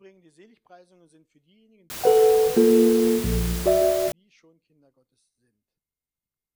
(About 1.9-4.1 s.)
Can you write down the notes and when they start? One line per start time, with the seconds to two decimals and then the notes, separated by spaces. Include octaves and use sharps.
2.04 A4 B4 F#5
2.57 A#3 F4 A4
3.24 A#1
3.66 F#4 D5 E5